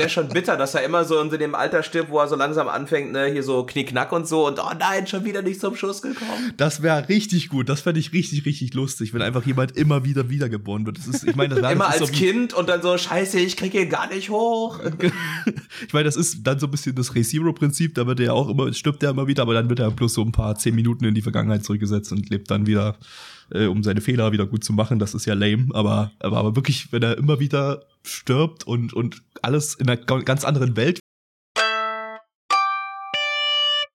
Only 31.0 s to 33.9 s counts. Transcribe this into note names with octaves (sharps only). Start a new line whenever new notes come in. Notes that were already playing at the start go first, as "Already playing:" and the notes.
A3 E5 G6
G5 D6
D5